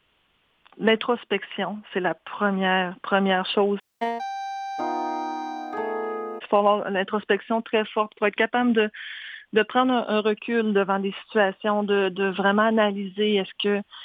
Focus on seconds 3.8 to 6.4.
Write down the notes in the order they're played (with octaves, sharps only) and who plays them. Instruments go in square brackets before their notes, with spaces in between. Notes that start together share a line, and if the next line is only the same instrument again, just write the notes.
[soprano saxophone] A#3
G5
[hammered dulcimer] B3 D#4 F4
A3 G#4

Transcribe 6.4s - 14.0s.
Il faut avoir l'introspection très forte pour être capable de, de prendre un, recul devant des situations, de, de vraiment analyser est-ce que